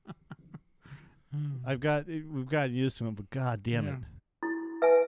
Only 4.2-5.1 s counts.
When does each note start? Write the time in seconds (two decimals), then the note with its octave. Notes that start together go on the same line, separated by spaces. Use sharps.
4.43 E4
4.82 B4 E5 G#5